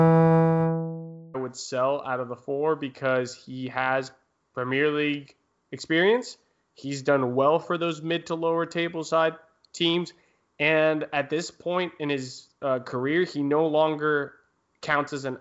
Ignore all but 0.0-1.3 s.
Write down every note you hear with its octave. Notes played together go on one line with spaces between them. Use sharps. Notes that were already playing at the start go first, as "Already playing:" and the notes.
Already playing: E3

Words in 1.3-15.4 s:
would sell out of the four because he has Premier League experience. He's done well for those mid to lower table side teams. And at this point in his uh, career, he no longer counts as an